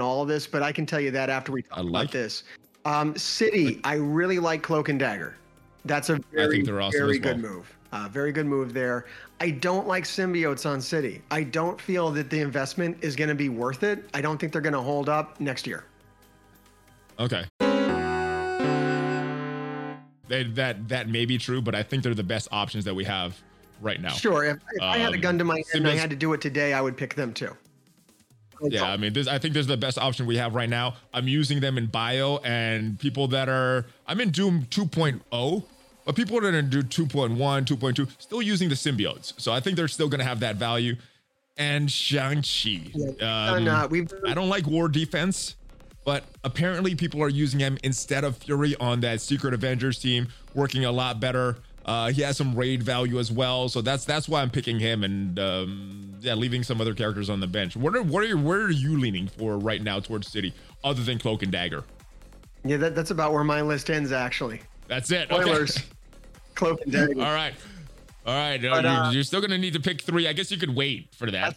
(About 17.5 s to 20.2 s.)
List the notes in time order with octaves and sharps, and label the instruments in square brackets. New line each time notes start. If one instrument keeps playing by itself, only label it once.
[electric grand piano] G#3 C4 C#4 [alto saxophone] B4
[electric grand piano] E2 [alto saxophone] F#4
[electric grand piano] D3 C4